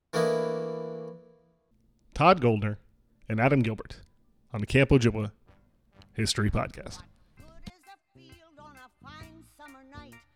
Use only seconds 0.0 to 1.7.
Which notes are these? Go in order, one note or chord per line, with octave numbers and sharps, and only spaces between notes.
E3 A3 A#3 D4 E4 D#5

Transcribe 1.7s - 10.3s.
Todd Goldner, and Adam Gilbert on the Camp Ojibwa History Podcast. Summer night